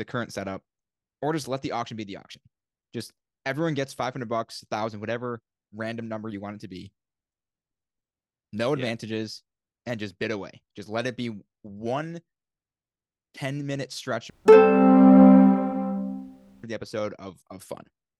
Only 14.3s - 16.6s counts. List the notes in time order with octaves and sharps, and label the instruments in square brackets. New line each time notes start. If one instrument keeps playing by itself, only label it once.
[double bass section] G3 C4 [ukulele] A4 C5